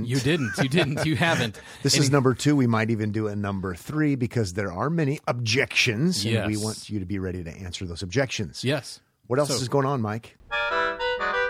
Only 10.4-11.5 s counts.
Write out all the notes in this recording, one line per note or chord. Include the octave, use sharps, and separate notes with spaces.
A#4 D5 G#5
G3 E4 B4
B4 A#5
F#3 G#3 D5
G4 B4 G5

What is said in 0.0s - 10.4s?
You didn't. You didn't. You haven't. this And is number two. We might even do a number three because there are many objections. And we want you to be ready to answer those objections. Yes. What else So- is going on, Mike?